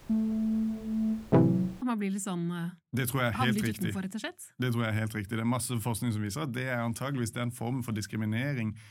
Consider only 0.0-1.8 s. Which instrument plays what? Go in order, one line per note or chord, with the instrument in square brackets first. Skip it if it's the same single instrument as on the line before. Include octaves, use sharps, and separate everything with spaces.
[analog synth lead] A3
[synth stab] A2 C3 E3 [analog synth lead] F#3